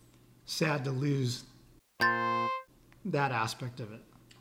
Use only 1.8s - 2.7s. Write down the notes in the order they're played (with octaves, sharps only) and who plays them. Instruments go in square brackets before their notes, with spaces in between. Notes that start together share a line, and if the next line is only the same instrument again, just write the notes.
[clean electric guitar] A#2 [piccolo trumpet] C5 [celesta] C6 [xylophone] G6 A6